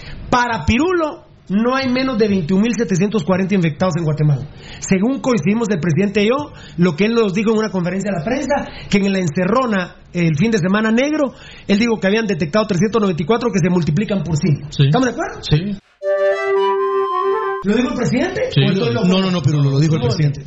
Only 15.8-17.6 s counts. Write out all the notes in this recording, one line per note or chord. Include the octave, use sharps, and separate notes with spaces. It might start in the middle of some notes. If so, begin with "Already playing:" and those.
G4 D5
D5
E5
B5
C6
G4
F#4
G4
A4
G4